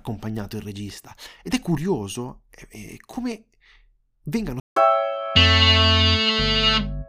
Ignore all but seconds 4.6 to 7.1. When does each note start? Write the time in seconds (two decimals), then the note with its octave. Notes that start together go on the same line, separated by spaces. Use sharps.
4.76 C#5 E5 G5
5.36 F2 A3
6.39 G1